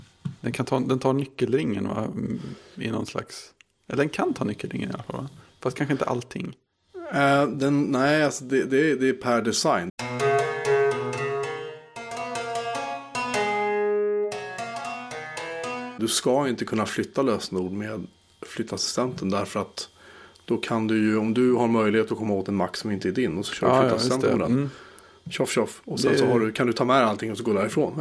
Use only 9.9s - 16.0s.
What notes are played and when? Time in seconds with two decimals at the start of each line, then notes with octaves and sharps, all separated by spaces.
9.99 B2
10.20 C#3
10.39 D#3
10.65 C#3
10.91 B2
11.13 B2
11.18 C#3
11.43 D#3
11.96 A#3
12.11 A#3
12.17 B3
12.35 A#3
12.55 A#3
12.75 C#4
13.15 B3
13.34 G#3
14.32 F#3
14.58 A#3
14.76 C#4
14.85 B3
15.11 D#3
15.37 E3
15.64 B3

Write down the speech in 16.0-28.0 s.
Du ska inte kunna flytta lösenord med flyttassistenten därför att då kan du ju, om du har möjlighet att komma åt en max som inte är din och så kör ja, flyttassistenten med den. Mm. Tjoff tjoff. Och sen det... så har du, kan du ta med allting och så gå därifrån.